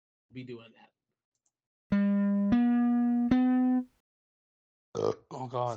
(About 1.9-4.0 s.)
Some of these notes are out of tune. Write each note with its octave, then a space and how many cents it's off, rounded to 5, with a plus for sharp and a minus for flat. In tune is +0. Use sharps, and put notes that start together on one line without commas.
G3 +45
B3 -45
B3 +45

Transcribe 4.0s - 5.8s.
Uh, oh god.